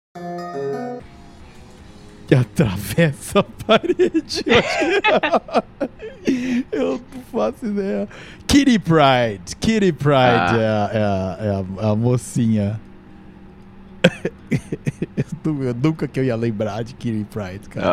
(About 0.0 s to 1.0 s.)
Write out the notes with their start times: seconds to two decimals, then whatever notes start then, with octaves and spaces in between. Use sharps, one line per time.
0.15 F3
0.38 D#5
0.54 C#3
0.73 B3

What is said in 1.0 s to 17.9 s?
Que atravessa a parede. Eu não faço ideia. Kitty Pride. Kitty Pride ah. é, a, é, a, é, a, é a mocinha. eu nunca que eu ia lembrar de Kitty Pride, cara.